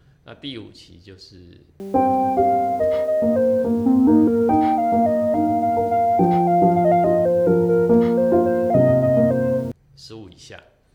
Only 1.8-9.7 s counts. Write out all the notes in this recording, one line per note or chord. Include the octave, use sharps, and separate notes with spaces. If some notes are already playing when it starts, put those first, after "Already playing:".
Already playing: G3
C4 G5
G4 F5
A#4 D#5
D#5
A#3
C5
A#3
C4
A#3 D#4
A#4
D#4 G5
F5
A#3
D#5
D#4 F5
F5
A#4
F5
F3 G5
F5
F3
F5
D#5
F5
F4 D#5
C5
F3 A#4
A#4
A#3 A#4
C5
F4
C5
F5
C3 D#5
D#5
A#3
C5